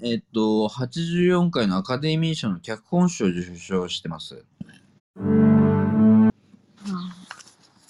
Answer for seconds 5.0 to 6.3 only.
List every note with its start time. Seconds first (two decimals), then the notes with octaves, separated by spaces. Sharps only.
5.18 G2 D3 A3
5.91 A2 A3